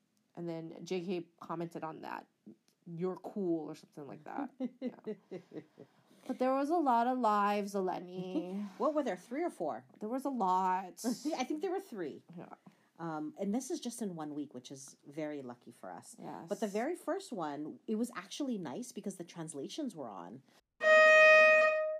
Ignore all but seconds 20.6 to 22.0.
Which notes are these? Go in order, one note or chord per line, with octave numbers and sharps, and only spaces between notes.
D#5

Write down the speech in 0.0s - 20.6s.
And then JK commented on that. You're cool or something like that. Yeah. But there was a lot of lives, Eleni. What were there? Three or four? There was a lot. I think there were three. Yeah. Um, and this is just in one week, which is very lucky for us. Yes. But the very first one, it was actually nice because the translations were on.